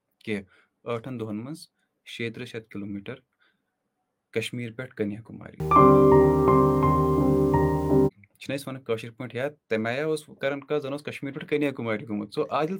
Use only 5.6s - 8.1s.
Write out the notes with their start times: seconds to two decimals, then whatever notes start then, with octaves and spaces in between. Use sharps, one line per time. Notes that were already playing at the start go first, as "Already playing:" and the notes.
Already playing: D#2
5.71 D6
5.76 D3 G3 C4 C6
6.11 D#2 A#5
6.47 D3 G3 C4 C6
6.83 D#2 C6
7.18 D3 G3 C4
7.54 D#2 A#5
7.89 D3 G3 C4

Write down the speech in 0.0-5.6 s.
کینٛہہ، ٲٹھن دۄہَن منٛز شیٚیہِ تٕرٛہ شَتھ کِلوٗمیٖٹر کَشمیٖر پٮ۪ٹھ کٔنیاکُماری۔